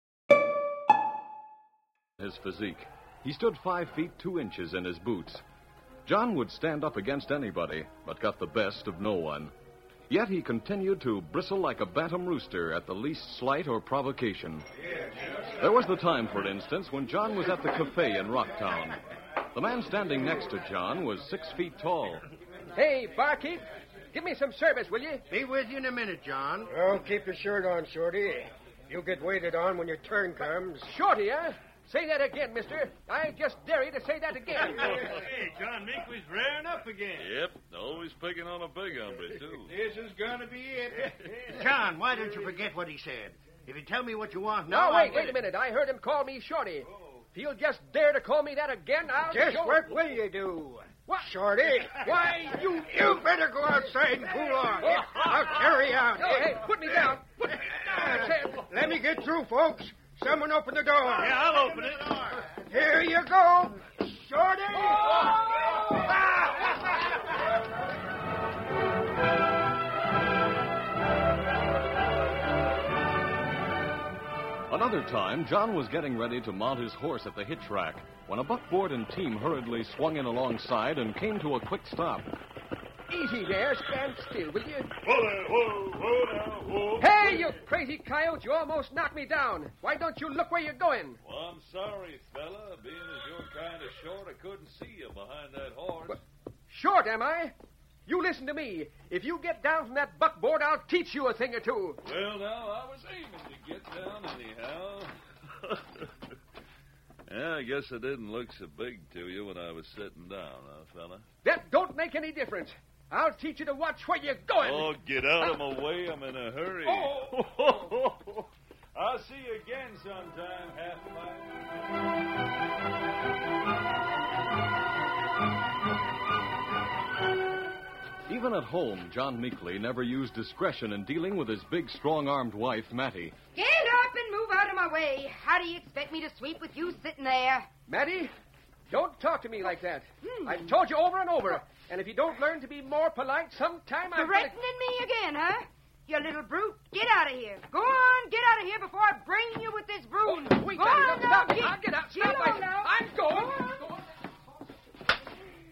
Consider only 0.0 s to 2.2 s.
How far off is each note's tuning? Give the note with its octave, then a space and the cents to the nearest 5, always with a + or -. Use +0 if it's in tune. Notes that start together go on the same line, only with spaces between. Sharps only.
D5 -25
A5 -35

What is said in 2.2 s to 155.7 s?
his physique. He stood five feet two inches in his boots. John would stand up against anybody, but got the best of no one. Yet he continued to bristle like a bantam rooster at the least slight or provocation. There was the time, for instance, when John was at the cafe in Rocktown. The man standing next to John was six feet tall. Hey, barkeep, give me some service, will you? Be with you in a minute, John. Oh, keep your shirt on, Shorty. You'll get waited on when your turn comes. Shorty, huh? Say that again, mister. I just dare you to say that again. hey, John Meekley's rearing up again. Yep, always picking on a big hombre, too. this is going to be it. John, why don't you forget what he said? If you tell me what you want now, now, wait, I'll wait a minute. I heard him call me Shorty. If he'll just dare to call me that again, I'll Just show what will you do? What? Shorty? Why, you... You better go outside and cool off. I'll carry you out. Oh, hey, put me down. Put me down, I. Let me get through, folks. Someone open the door. Yeah, I'll open it. Here you go. Shorty! Another time, John was getting ready to mount his horse at the hitch rack when a buckboard and team hurriedly swung in alongside and came to a quick stop. Easy there. Stand still, will you? Whoa there, whoa, whoa now, whoa. Hey, you crazy coyote. You almost knocked me down. Why don't you look where you're going? Well, I'm sorry, fella. Being as you're kind of short, I couldn't see you behind that horse. Short, am I? You listen to me. If you get down from that buckboard, I'll teach you a thing or two. Well, now, I was aiming to get down anyhow. yeah, I guess I didn't look so big to you when I was sitting down, huh, fella? That don't make any difference. I'll teach you to watch where you're going. Oh, get out of my way. I'm in a hurry. Oh. I'll see you again sometime, half mile. Even at home, John Meekley never used discretion in dealing with his big, strong armed wife, Mattie. Get up and move out of my way. How do you expect me to sweep with you sitting there? Matty, don't talk to me like that. Hmm. I've told you over and over. And if you don't learn to be more polite, sometime I'm gonna... Threatening me again, huh? you little brute. Get out of here. Go on, get out of here before I brain you with this broom. Oh, wait, Go on no, now, stop. get, I'll get out. Get Stop. on now. I'm going.